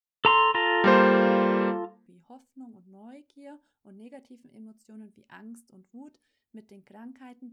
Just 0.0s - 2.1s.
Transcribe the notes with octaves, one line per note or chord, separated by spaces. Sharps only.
A4 A#5 C6
F4 A4 A#5
G3 A#3 C5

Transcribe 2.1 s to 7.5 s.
wie Hoffnung und Neugier und negativen Emotionen wie Angst und Wut mit den Krankheiten